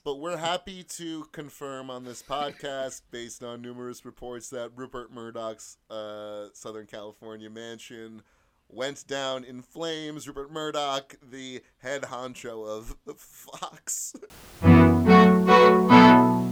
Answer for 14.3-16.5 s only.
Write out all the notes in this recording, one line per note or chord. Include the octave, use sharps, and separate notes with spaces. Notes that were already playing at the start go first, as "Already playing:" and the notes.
F#2 E3 B3
F#3 A3 F#4
F#3 A3 F#4 B4
B2 F#3 B3 E4 A4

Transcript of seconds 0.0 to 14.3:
But we're happy to confirm on this podcast, based on numerous reports, that Rupert Murdoch's uh, Southern California mansion went down in flames. Rupert Murdoch, the head honcho of Fox.